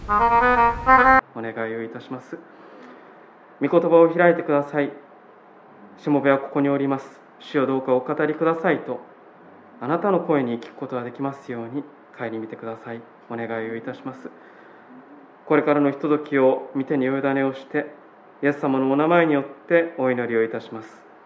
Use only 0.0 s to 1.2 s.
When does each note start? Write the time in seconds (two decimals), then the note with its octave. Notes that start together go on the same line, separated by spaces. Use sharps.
0.09 G#3
0.19 A#3
0.30 A#3
0.41 B3
0.56 A#3
0.88 C4
0.98 B3
1.03 C4